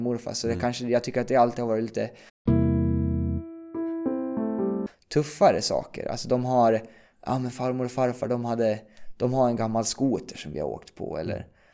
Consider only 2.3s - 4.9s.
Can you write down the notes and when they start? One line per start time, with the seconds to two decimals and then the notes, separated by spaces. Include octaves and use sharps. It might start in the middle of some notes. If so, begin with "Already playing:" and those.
2.47 E2 C3 G3 A#3 E4
3.74 E4
4.06 C4
4.37 A3
4.58 G3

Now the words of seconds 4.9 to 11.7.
tuffare saker. Alltså de har, ja men farmor och farfar de hade, de har en gammal skoter som vi har åkt på eller